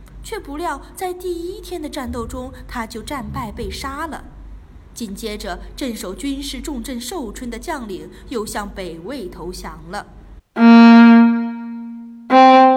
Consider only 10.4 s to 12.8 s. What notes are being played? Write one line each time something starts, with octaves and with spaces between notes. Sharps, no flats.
A#3
C4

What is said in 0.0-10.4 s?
却不料在第一天的战斗中，他就战败被杀了。紧接着，镇守军事重镇寿春的将领又向北魏投降了。